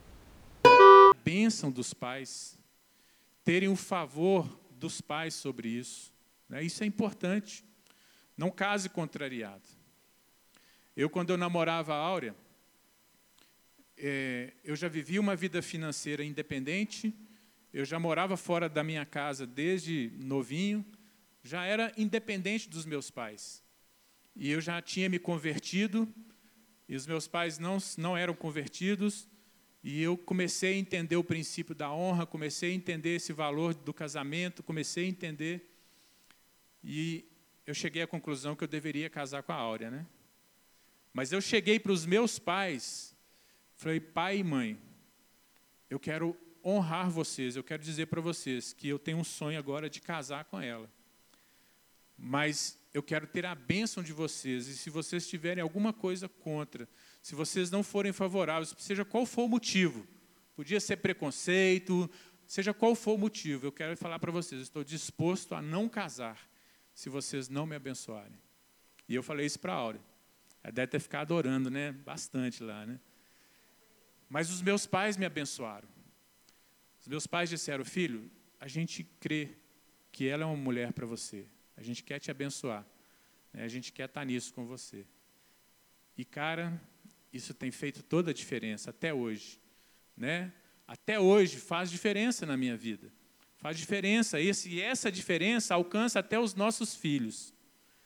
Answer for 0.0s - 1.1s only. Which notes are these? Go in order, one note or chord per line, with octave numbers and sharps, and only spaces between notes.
B4
G4